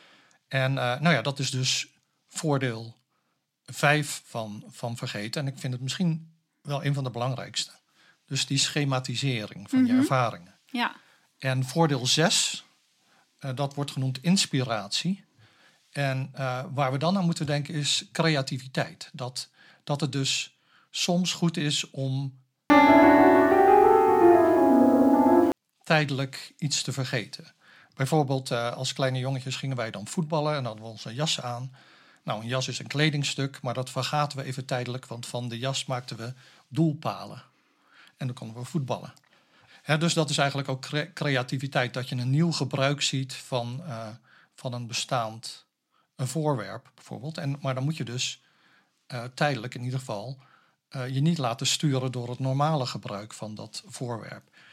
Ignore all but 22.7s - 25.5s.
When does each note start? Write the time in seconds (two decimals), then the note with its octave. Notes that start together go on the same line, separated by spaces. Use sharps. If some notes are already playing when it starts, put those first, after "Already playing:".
Already playing: C#4 D4
22.87 E4
23.02 F#4
23.19 F#4
23.35 F#4
23.51 G4
23.68 G#4
23.83 A4
24.08 F#4
24.21 F4
24.32 E4
24.44 D#4
24.57 C#4
24.69 B3
24.81 C4
24.93 C4
24.97 C#4
25.08 C#4
25.13 D4
25.26 E4
25.30 F4